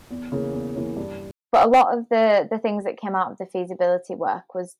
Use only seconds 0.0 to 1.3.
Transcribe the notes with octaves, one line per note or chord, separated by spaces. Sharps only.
E2
C#3 E3 A#3 C#4
E2
C#3 E3 A#3 C#4
G2